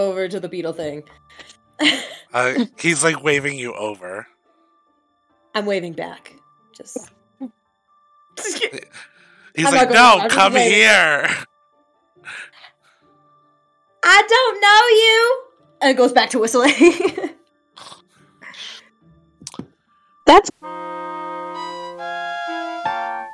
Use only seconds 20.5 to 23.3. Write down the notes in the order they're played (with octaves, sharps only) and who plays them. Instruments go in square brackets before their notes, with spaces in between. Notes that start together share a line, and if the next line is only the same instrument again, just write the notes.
[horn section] F3 C5 [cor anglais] D#4
[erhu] B5
[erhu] F5 [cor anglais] G#5
[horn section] E4
[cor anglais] A#3 [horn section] F4 C#5 G5 [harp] A5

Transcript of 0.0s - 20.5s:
over to the beetle thing. Uh, he's like waving you over. I'm waving back. Just He's I'm like, no, I'm come here. I don't know you and it goes back to whistling. That's